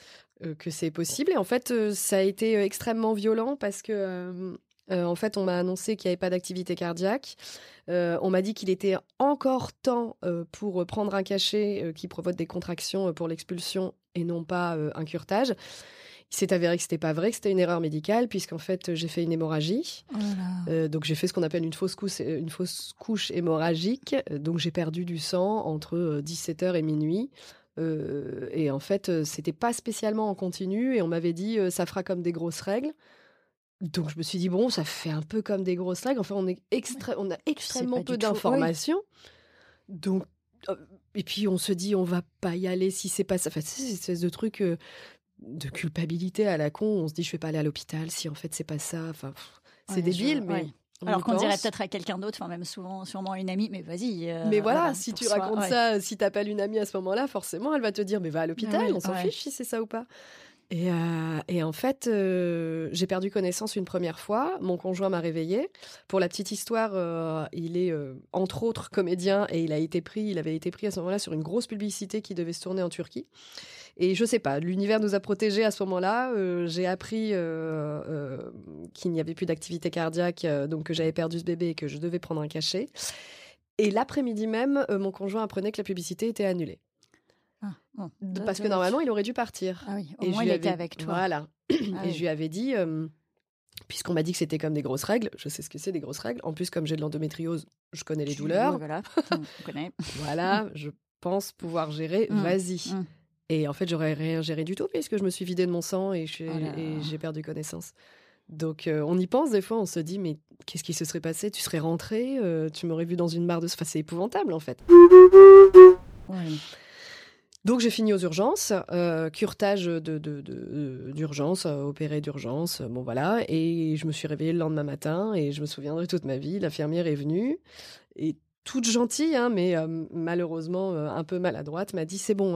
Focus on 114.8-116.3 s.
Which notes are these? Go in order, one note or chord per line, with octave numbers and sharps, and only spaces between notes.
F4
F#4
G4
F#4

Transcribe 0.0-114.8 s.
euh, que c'est possible. Et en fait, euh, ça a été extrêmement violent parce que euh, en fait, on m'a annoncé qu'il n'y avait pas d'activité cardiaque. Euh, on m'a dit qu'il était encore temps euh, pour prendre un cachet qui provoque des contractions pour l'expulsion et non pas un curtage. Il s'est avéré que c'était pas vrai, que c'était une erreur médicale, puisqu'en fait j'ai fait une hémorragie. Oh. Euh, donc j'ai fait ce qu'on appelle une fausse couche, euh, une fausse couche hémorragique. Euh, Donc j'ai perdu du sang entre 17h et minuit. Euh, et en fait, euh, c'était pas spécialement en continu. Et on m'avait dit euh, ça fera comme des grosses règles. Donc je me suis dit bon, ça fait un peu comme des grosses règles. Enfin, on est extra, on a extrêmement peu d'informations. Donc euh, et puis on se dit on va pas y aller si c'est pas ça. Enfin, c'est cette espèce de truc. euh, de culpabilité à la con, on se dit je vais pas aller à l'hôpital si en fait c'est pas ça. Enfin, c'est Ouais, débile, je- mais ouais. on Alors qu'on dirait peut-être à quelqu'un d'autre, enfin même souvent, sûrement une amie, mais vas-y. euh, Mais voilà, si tu soi, racontes ouais. ça, si t'appelles une amie à ce moment-là, forcément, elle va te dire, mais va à l'hôpital, Ah oui, on s'en ouais. fiche si c'est ça ou pas. Et, euh, et en fait, euh, j'ai perdu connaissance une première fois. Mon conjoint m'a réveillée. Pour la petite histoire, euh, il est euh, entre autres comédien et il a été pris, il avait été pris à ce moment-là sur une grosse publicité qui devait se tourner en Turquie. Et je sais pas, l'univers nous a protégés à ce moment-là. Euh, j'ai appris euh, qu'il n'y avait plus d'activité cardiaque, donc que j'avais perdu ce bébé et que je devais prendre un cachet. Et l'après-midi même, mon conjoint apprenait que la publicité était annulée. Ah, bon. Parce que normalement, il aurait dû partir. Ah oui, au Et moins il était avec toi. Voilà. Ah et oui. je lui avais dit, euh, puisqu'on m'a dit que c'était comme des grosses règles, je sais ce que c'est des grosses règles. En plus, comme j'ai de l'endométriose, je connais les Tu- douleurs. voilà, on connaît. Voilà, je pense pouvoir gérer. Mm. Vas-y. Mm. Et en fait, j'aurais rien géré du tout puisque je me suis vidée de mon sang et je- Oh j'ai perdu connaissance. Donc, euh, on y pense des fois, on se dit, mais qu'est-ce qui se serait passé? Tu serais rentrée, euh, tu m'aurais vu dans une mare de... Enfin, c'est épouvantable, en fait.